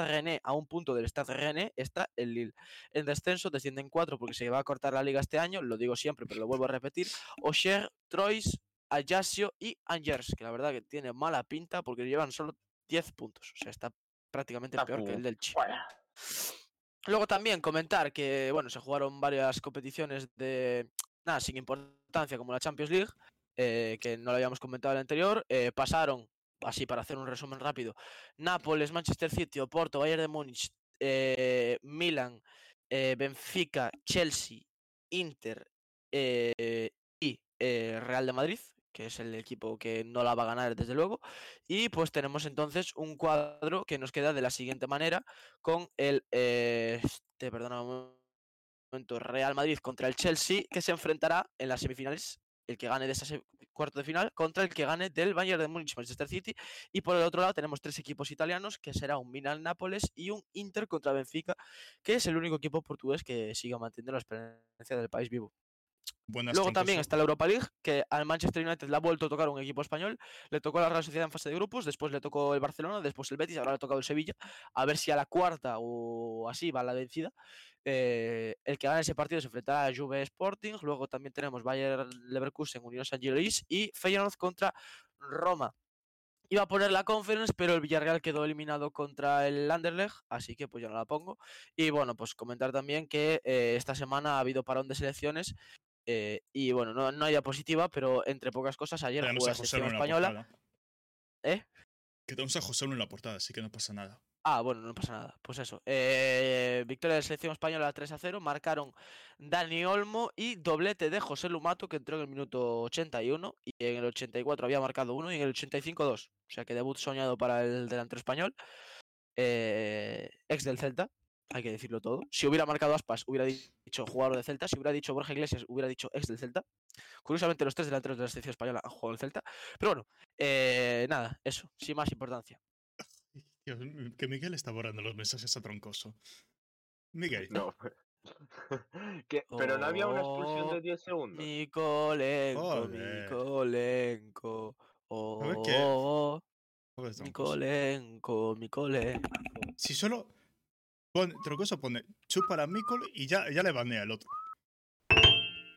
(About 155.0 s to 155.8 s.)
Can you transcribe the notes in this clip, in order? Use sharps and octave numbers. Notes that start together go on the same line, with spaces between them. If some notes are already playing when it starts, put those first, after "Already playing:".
E7
F7
G7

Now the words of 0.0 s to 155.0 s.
René. A un punto del Stade René está el Lille. En descenso descienden cuatro porque se va a cortar la liga este año, lo digo siempre, pero lo vuelvo a repetir. Auxerre, Troyes, Ajaccio y Angers, que la verdad que tiene mala pinta porque llevan solo 10 puntos. O sea, está prácticamente peor que el del Chi. Luego también comentar que, bueno, se jugaron varias competiciones de, nada, sin importancia, como la Champions League, eh, que no lo habíamos comentado en el anterior. Eh, pasaron, así para hacer un resumen rápido, Nápoles, Manchester City, Oporto, Bayern de Múnich, eh, Milan, Benfica, Chelsea, Inter y Real de Madrid que es el equipo que no la va a ganar desde luego. Y pues tenemos entonces un cuadro que nos queda de la siguiente manera con el eh, este, perdona momento, Real Madrid contra el Chelsea que se enfrentará en las semifinales el que gane de ese cuarto de final contra el que gane del Bayern de Múnich Manchester City y por el otro lado tenemos tres equipos italianos que será un Milan Nápoles y un Inter contra Benfica que es el único equipo portugués que siga manteniendo la experiencia del país vivo. Luego también está la Europa League, que al Manchester United le ha vuelto a tocar un equipo español. Le tocó la Real Sociedad en fase de grupos, después le tocó el Barcelona, después el Betis, ahora le ha tocado el Sevilla. A ver si a la cuarta o así va la vencida. Eh, el que gane ese partido se enfrentará a Juve Sporting. Luego también tenemos Bayern Leverkusen, Unión San Gilois y Feyenoord contra Roma. Iba a poner la conference, pero el Villarreal quedó eliminado contra el Anderlecht, así que pues yo no la pongo. Y bueno, pues comentar también que eh, esta semana ha habido parón de selecciones eh, y bueno, no, no hay diapositiva, pero entre pocas cosas, ayer jugó la selección española. ¿Eh? Que tenemos a José en la portada, así que no pasa nada. Ah, bueno, no pasa nada. Pues eso. Eh, victoria de la selección española 3 a 0. Marcaron Dani Olmo y doblete de José Lumato, que entró en el minuto 81. Y en el 84 había marcado uno y en el 85 dos. O sea que debut soñado para el delantero español. Eh, ex del Celta hay que decirlo todo. Si hubiera marcado Aspas, hubiera dicho jugador de Celta. Si hubiera dicho Borja Iglesias, hubiera dicho ex del Celta. Curiosamente, los tres delanteros de la selección española han jugado el Celta. Pero bueno, eh, nada, eso, sin más importancia. que Miguel está borrando los mensajes a troncoso. Miguel. No. Pero no había una expulsión de 10 segundos. Nicolenco, Nicolenco. Oh, Nicolenco, Nicolenco. Si solo Pone, Troncoso pone chup para Mikol y ya, ya le banea el otro.